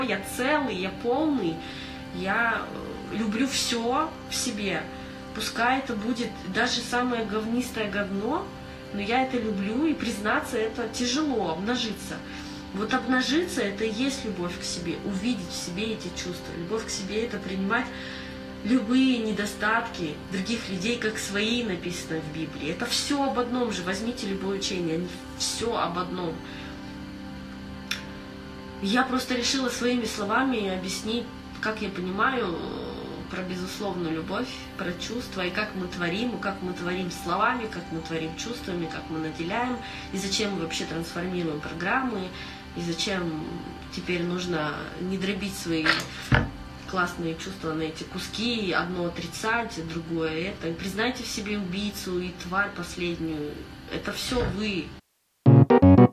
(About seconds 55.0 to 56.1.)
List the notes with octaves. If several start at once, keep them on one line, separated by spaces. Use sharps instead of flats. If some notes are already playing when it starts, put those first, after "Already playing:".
A#2 C#3
B3 G4 A#4
F#2 C#4
B2 G3 B3 F#4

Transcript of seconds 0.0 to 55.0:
Я целый, я полный. Я э, люблю все в себе. Пускай это будет даже самое говнистое говно, но я это люблю, и признаться это тяжело, обнажиться. Вот обнажиться это и есть любовь к себе, увидеть в себе эти чувства. Любовь к себе это принимать любые недостатки других людей, как свои написано в Библии. Это все об одном же. Возьмите любое учение, все об одном. Я просто решила своими словами объяснить, как я понимаю про безусловную любовь, про чувства, и как мы творим, и как мы творим словами, как мы творим чувствами, как мы наделяем, и зачем мы вообще трансформируем программы, и зачем теперь нужно не дробить свои классные чувства на эти куски, одно отрицать, другое это. Признайте в себе убийцу и тварь последнюю. Это все вы,